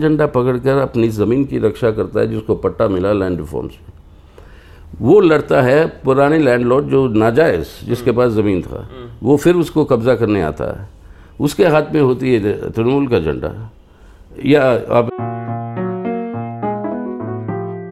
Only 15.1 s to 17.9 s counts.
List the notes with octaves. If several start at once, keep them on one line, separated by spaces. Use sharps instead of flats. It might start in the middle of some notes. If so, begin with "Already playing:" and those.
Already playing: F#4
A#2
A#2
F#3
A#3
A#2
G#3 G#4
E4
B3
F#4
A2
F#4
F3 G4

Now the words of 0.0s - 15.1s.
झंडा पकड़कर अपनी ज़मीन की रक्षा करता है जिसको पट्टा मिला लैंड रिफॉर्म्स में वो लड़ता है पुराने लैंडलॉर्ड जो नाजायज़ जिसके पास ज़मीन था वो फिर उसको कब्ज़ा करने आता है। उसके हाथ में होती है तृणमूल का झंडा या आप